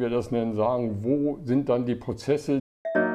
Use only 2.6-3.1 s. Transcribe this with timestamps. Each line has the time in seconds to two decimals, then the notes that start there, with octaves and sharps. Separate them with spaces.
2.85 E5
2.95 F#3 A#3 D#4 C#5 D#5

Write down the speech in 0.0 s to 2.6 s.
wir das nennen, sagen, wo sind dann die Prozesse,